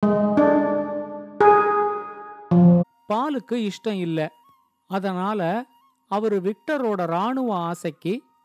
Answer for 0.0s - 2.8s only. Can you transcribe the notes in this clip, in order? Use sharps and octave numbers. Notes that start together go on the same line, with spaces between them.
G#3
D4
G#4
F3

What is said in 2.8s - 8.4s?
பாலுக்கு இஷ்டம் இல்லை. அதனால அவரு விக்டரோட ராணுவ ஆசைக்கு